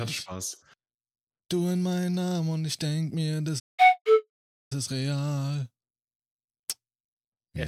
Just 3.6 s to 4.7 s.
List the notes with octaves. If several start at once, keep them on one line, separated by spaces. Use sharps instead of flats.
F#5
A4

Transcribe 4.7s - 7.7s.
ist real. Er